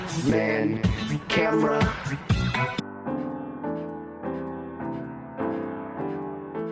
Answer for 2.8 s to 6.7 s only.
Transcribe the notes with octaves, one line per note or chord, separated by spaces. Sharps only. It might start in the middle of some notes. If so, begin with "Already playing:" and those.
Already playing: G1 G2 G3 D4
E1 E2 D3 C4
E2 E3 A3 D4
E1 E2 E3 G3 C4
D2 C3 E3
A1 G2 E3 A3 C4
E2 D3 G3
E3 A3